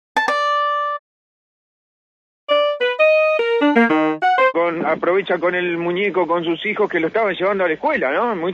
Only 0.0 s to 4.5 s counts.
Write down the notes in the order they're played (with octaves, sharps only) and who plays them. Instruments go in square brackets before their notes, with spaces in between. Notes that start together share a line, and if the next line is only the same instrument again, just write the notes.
[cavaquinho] A5
D5
[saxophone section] D5
B4
D#5
A#4
D4
A#3
D#3
F#5
C5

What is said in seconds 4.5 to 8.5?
con, aprovecha con el muñeco con sus hijos que lo estaban llevando a la escuela, ¿no? Muy